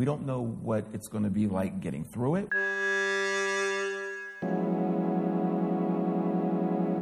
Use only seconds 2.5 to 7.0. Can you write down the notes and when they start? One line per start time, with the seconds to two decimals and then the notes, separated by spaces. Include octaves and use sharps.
2.52 G3 G#6
4.42 F3 F#3 G#3 B3 C#4 E4